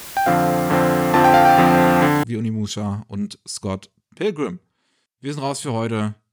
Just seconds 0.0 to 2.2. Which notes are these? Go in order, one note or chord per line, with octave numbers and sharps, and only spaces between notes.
G5
F2 D3 F3 C4 F5
F2 D3 F3 C4
F2 D3 F3 C4 A5
G5
F5
G5
F2 D3 F3 C4
D3